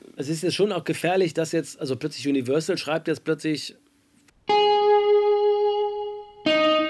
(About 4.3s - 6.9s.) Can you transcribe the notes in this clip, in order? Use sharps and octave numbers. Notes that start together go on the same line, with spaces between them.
G#4
D#4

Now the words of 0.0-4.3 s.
Es ist jetzt schon auch gefährlich, dass jetzt, also plötzlich Universal schreibt jetzt plötzlich, ich